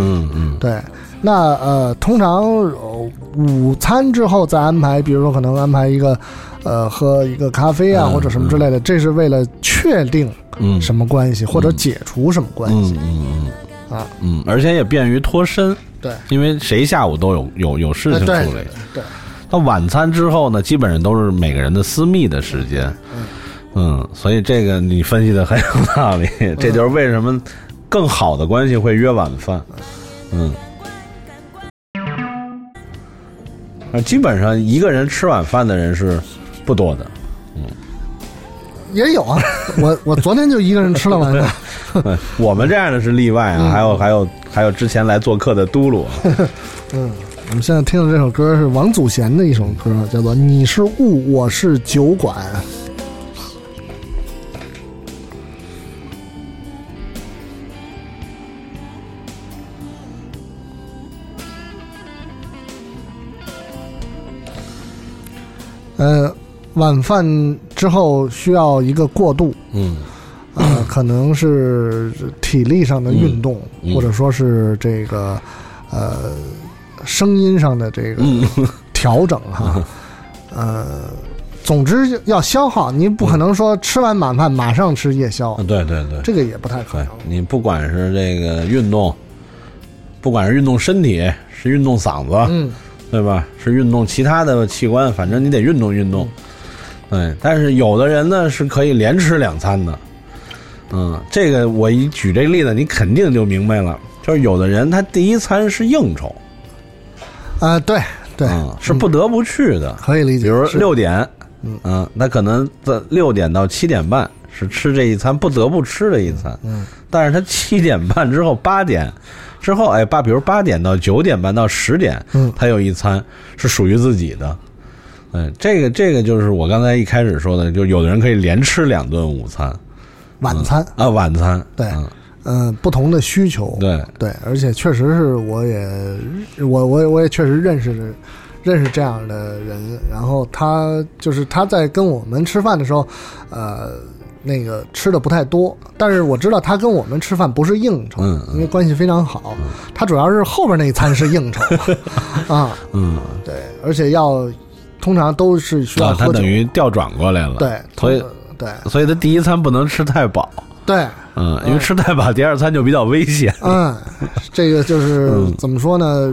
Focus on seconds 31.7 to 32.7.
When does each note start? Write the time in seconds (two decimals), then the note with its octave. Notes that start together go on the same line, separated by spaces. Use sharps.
31.95 G3
32.06 D3
32.18 B3